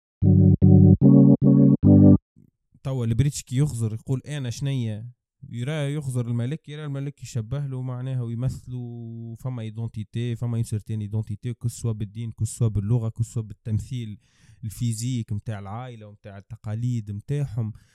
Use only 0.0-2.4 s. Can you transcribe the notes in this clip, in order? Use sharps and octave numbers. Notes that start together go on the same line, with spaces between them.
G2 D3 F#3
G2 D3 F#3
C#3 G3 A#3 C#4
C#3 G3 A#3 C#4
G2 D3 G3 B3 D4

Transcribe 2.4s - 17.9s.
توا ال British كي يخزر يقول أنا شنيا يرى يخزر الملك يرى الملك يشبه له معناها ويمثلوا فما identité فما une certaine identité كسوا بالدين كسوا باللغة كسوا بالتمثيل ال physique نتاع العائلة ونتاع التقاليد نتاعهم